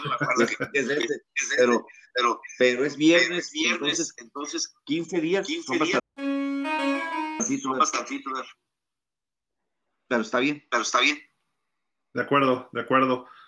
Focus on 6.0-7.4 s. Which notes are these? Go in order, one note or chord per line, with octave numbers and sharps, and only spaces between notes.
C#4
D#4
C#4
E4
D#4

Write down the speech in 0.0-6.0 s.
que, es ese, pero, pero, pero es viernes, viernes entonces, 15 días 15